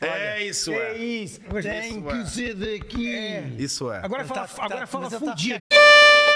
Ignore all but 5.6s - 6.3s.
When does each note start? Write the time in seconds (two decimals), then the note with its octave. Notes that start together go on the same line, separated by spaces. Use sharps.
5.72 D5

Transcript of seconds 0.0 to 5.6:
É isso, É isso. Tem isso que é. ser daqui. Isso é. Agora fala, tá- tá- agora fala mas tá fudido.